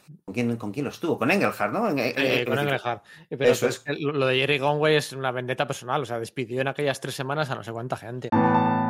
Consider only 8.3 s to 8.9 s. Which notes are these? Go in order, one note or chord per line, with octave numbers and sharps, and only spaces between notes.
A2 E3 B3 A5
A5
A5
A5